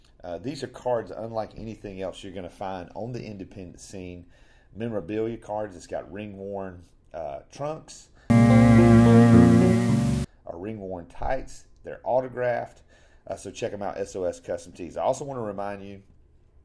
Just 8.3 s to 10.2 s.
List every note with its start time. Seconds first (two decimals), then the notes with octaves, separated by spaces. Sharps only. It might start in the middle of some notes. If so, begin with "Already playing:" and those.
Already playing: C2 A#2 G#3
8.50 C4
8.78 F3
9.06 A#3
9.33 F2
9.61 F#3
9.89 C#2